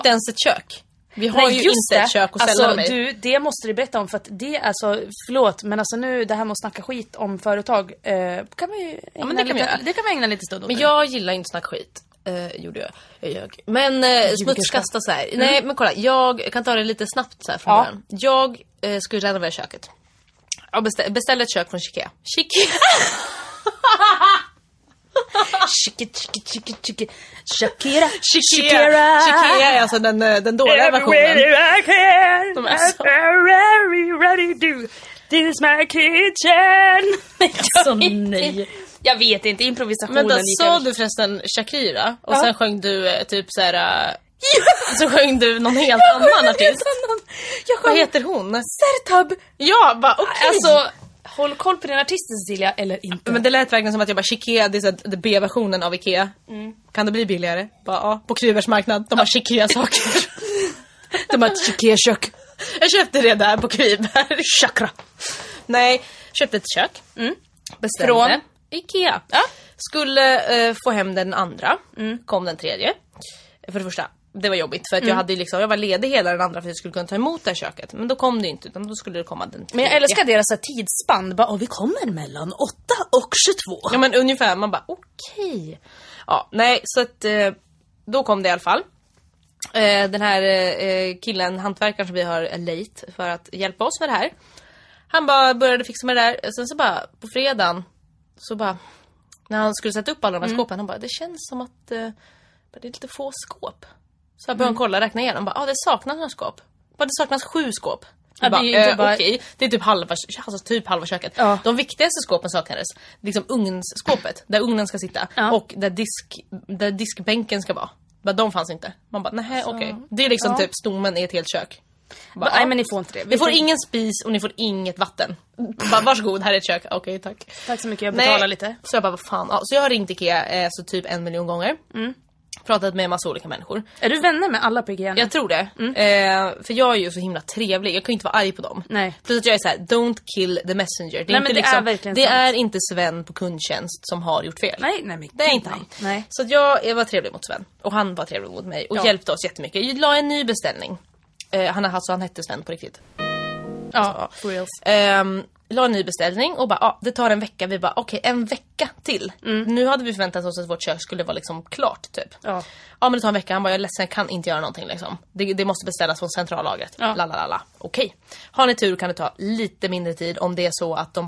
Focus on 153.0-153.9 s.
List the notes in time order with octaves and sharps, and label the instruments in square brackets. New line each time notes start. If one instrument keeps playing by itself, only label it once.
[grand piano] D#3 G#3 B3 F4 A#4 [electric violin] D#5
[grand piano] D#3 G#3 B3 F4 A#4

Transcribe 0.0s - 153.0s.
inte ens ett kök. Vi har ju inte ett kök att alltså, ställa mig. du, Det måste du berätta om för att det, alltså förlåt men alltså nu det här med att snacka skit om företag eh, kan vi ju ägna men det kan vi lite, det kan vi ägna lite stund åt Men nu. jag gillar inte snack skit. Eh, gjorde jag. Jag ljög. Men eh, smutskasta så här. Nej men kolla, jag kan ta det lite snabbt så här från Ja. början. Jag eh, skulle renovera köket. Jag beställ, beställde ett kök från Ikea. Ikea. Chiki. Shakira, Shakira. Shakira är alltså den, eh, den dåliga versionen. I can, De är så- I'm very ready to this my kitchen. Alltså, nej. Jag vet inte, improvisationen Vänta, gick sa du förresten Shakira? Och Ja. sen sjöng du eh, typ såhär... Uh, så sjöng du någon helt annan artist. Jag Vad sjöng heter hon? Sertab. Ja, bara okej. Alltså, håll koll på din artist Cecilia, eller inte. Men det lät verkligen som att jag bara Ikea, det är så här, det B-versionen av Ikea. Kan det bli billigare? Bara, ja, på Kryvers marknad. De har Ikea-saker. De har ett Ikea-kök. jag köpte det där på Kryber. Chakra. Nej, köpte ett kök. Beställde. Från? Ikea. Ja. Skulle eh, få hem den andra. Kom den tredje. För det första, det var jobbigt för att jag, hade liksom, jag var ledig hela den andra för att jag skulle kunna ta emot det här köket. Men då kom det inte utan då skulle det komma den tredje. Men jag älskar deras tidsspann. Bara, "Åh, vi kommer mellan 8 och 22. Ja men ungefär, man bara okej. Ja, nej så att eh, då kom det i alla fall. Eh, den här eh, killen, hantverkaren som vi har eh, lejt för att hjälpa oss med det här. Han bara började fixa med det där. Sen så bara på fredagen så bara när han skulle sätta upp alla de här skåpen, han bara det känns som att eh, det är lite få skåp. Så jag började han kolla räkna igenom. Bara, ah, det saknas några skåp. Bara, det saknas sju skåp. Ja, bara, det är ju inte eh, bara- okej, det är typ halva, alltså typ halva köket. Ja. De viktigaste skåpen saknades. Liksom ugnsskåpet, där ugnen ska sitta. Ja. Och där, disk, där diskbänken ska vara. Bara, de fanns inte. Man bara, nej okej. Det är liksom Ja. typ stommen i ett helt kök. Bara, Nej men ni får inte det. Vi Ni får tänker- ingen spis och ni får inget vatten. Bara, varsågod, här är ett kök. Okej, tack. Tack så mycket, jag betalar lite. Så jag bara, vad fan. Ja, så jag har ringt Ikea eh, så typ en miljon gånger. Mm. Pratat med en massa olika människor. Är du vänner med alla på Ikea nu? Jag tror det. Eh, för jag är ju så himla trevlig, jag kan ju inte vara arg på dem. Nej. Plus att jag är såhär, don't kill the messenger. Det är, Nej, inte det liksom, är verkligen det sant. är inte Sven på kundtjänst som har gjort fel. Nej, nej men Det är inte nej. han. Nej. Så jag, jag var trevlig mot Sven. Och han var trevlig mot mig. Och Ja. hjälpte oss jättemycket. Jag la en ny beställning. Eh, han, alltså, han hette Sven på riktigt.